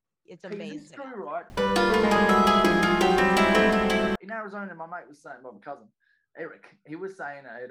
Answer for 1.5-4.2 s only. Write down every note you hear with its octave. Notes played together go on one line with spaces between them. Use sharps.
G3 B4
A#3 F4
A3 F4
G#3
G3 G#4
F#3 E5
G#4
F3 G#4
F4
F#3 G4
G3 C4
G#3 E4
A3 C4
C4
E4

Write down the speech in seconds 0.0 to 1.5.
It's amazing. true, right?